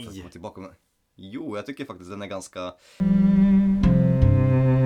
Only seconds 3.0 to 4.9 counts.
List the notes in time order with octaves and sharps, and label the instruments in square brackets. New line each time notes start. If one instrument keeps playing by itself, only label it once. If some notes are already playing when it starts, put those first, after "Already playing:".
Already playing: [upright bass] F3 [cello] G3
[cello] C3 [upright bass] F3
[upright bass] G2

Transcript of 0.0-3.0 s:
att Nej. komma tillbaka med. Jo, jag tycker faktiskt den är ganska,